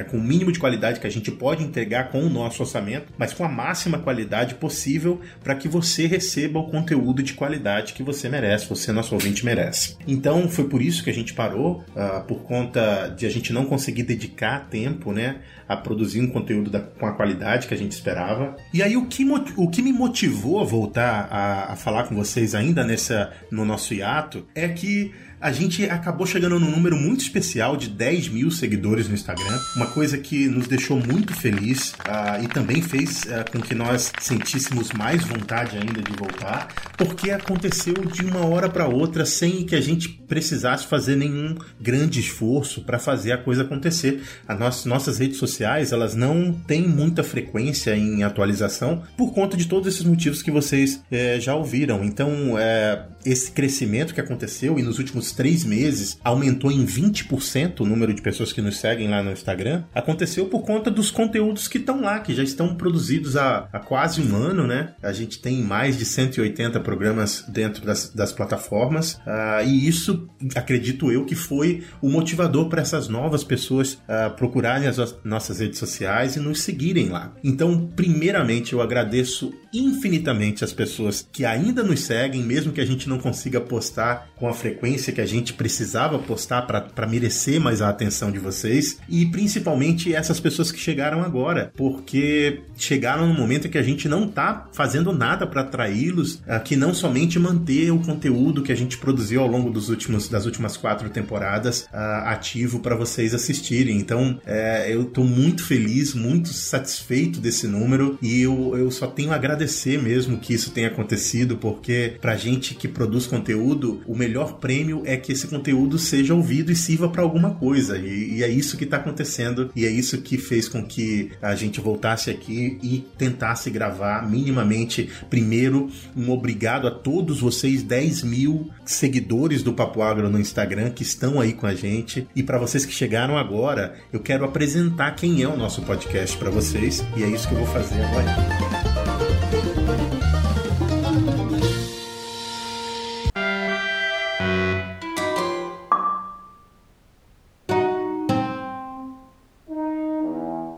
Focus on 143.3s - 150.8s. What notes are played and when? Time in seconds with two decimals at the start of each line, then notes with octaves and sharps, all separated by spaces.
143.36 G3 E5 F5
143.68 G4 G5
144.40 F#2 B4
145.02 E4
145.17 D#4 F#4 B5 D6
145.36 F3 G4 B4 C#5 C6
145.92 D6
147.69 D#4 F#4
148.29 C4
149.70 D#4
150.22 E2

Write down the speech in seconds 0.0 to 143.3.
com o mínimo de qualidade que a gente pode entregar com o nosso orçamento, mas com a máxima qualidade possível para que você receba o conteúdo de qualidade que você merece, você nosso ouvinte merece. Então foi por isso que a gente parou, uh, por conta de a gente não conseguir dedicar tempo, né, a produzir um conteúdo da, com a qualidade que a gente esperava. E aí o que, o que me motivou a voltar a, a falar com vocês ainda nessa no nosso hiato é que a gente acabou chegando num número muito especial de 10 mil seguidores no Instagram, uma coisa que nos deixou muito feliz uh, e também fez uh, com que nós sentíssemos mais vontade ainda de voltar, porque aconteceu de uma hora para outra sem que a gente precisasse fazer nenhum grande esforço para fazer a coisa acontecer. As nossas redes sociais elas não têm muita frequência em atualização por conta de todos esses motivos que vocês eh, já ouviram. Então, é, esse crescimento que aconteceu e nos últimos três meses aumentou em 20% o número de pessoas que nos seguem lá no Instagram, aconteceu por conta dos conteúdos que estão lá, que já estão produzidos há, há quase um ano, né? A gente tem mais de 180 programas dentro das, das plataformas uh, e isso, acredito eu, que foi o motivador para essas novas pessoas uh, procurarem as nossas redes sociais e nos seguirem lá. Então, primeiramente, eu agradeço infinitamente as pessoas que ainda nos seguem, mesmo que a gente não consiga postar com a frequência que a gente precisava postar para merecer mais a atenção de vocês e principalmente essas pessoas que chegaram agora, porque chegaram no momento que a gente não tá fazendo nada para atraí-los, uh, que não somente manter o conteúdo que a gente produziu ao longo dos últimos das últimas quatro temporadas uh, ativo para vocês assistirem. Então, uh, eu estou muito feliz, muito satisfeito desse número e eu, eu só tenho a agradecer mesmo que isso tenha acontecido, porque pra gente que produz conteúdo, o melhor prêmio é que esse conteúdo seja ouvido e sirva para alguma coisa. E, e, é isso que está acontecendo e é isso que fez com que a gente voltasse aqui e tentasse gravar minimamente. Primeiro, um obrigado a todos vocês, 10 mil seguidores do Papo Agro no Instagram que estão aí com a gente. E para vocês que chegaram agora, eu quero apresentar quem é o nosso podcast para vocês e é isso que eu vou fazer agora.